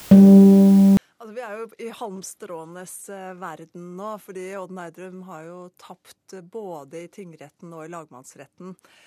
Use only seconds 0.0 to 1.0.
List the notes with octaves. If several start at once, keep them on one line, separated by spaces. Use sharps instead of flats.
G3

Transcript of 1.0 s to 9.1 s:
Altså, vi er jo i halmstråenes eh, verden nå, fordi Odd Nerdrum har jo tapt både i tingretten og i lagmannsretten.